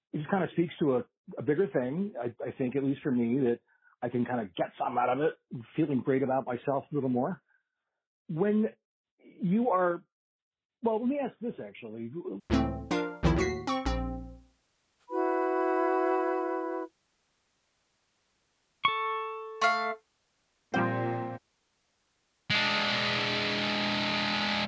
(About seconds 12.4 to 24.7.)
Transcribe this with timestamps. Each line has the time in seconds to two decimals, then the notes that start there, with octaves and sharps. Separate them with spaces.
12.50 C#2 A2 E3 A3 C4
12.91 F3 D4 F4 A#4 F5
13.23 B1 E2 D#3 F3 E4
13.36 D#2 A2 F#4 B6 C7
13.67 C4 C#6
13.85 A#1 C4
15.10 E4 F#4 B4 B5
18.85 A4 C#6
19.62 A3 F5
20.74 A#2 F3 G3 C4 C5 G5
22.50 G#3 D4